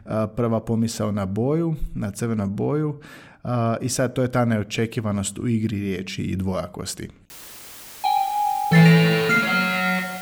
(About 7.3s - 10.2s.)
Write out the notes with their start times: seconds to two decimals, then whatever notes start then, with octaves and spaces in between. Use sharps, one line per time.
8.04 G5 G#5
8.72 E3 A4 C#5 A6 C7
8.85 A#6 D7 F7
9.29 A#3 F6 C7
9.43 C#5 F#5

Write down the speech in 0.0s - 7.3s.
prva pomisao na boju, na crvenu boju i sad to je ta neočekivanost u igri riječi i dvojakosti.